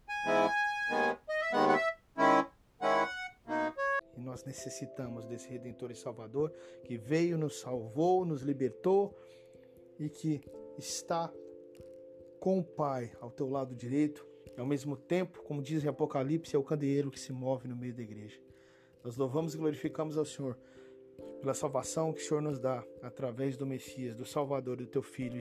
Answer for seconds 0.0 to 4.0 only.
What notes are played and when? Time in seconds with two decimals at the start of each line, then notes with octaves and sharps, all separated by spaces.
0.09 G#5
0.24 G#2 E3 G#3 B3 E4
0.89 D#2 D#3 G#3 B3
1.29 D#5
1.41 E5
1.53 D#2 D#3 G#3 B3 F#5
1.69 F#5
1.73 E5
2.17 D#3 G#3 C#4 E4
2.81 D#3 G#3 C#4 E4 F#5
3.46 B2 A#3 D#4
3.78 C#5